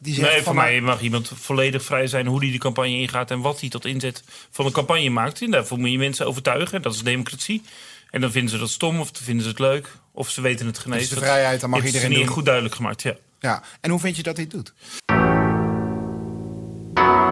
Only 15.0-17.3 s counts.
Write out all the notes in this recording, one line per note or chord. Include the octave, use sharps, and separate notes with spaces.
A1 F#2 A3 G4
F#2 F#3 B3 E4 F#5